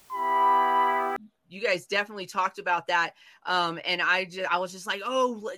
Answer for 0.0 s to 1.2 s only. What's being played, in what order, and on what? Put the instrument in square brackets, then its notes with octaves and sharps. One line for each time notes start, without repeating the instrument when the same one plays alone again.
[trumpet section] B3 E4 G4 B5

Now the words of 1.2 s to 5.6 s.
You guys definitely talked about that, um, and I just I was just like, oh,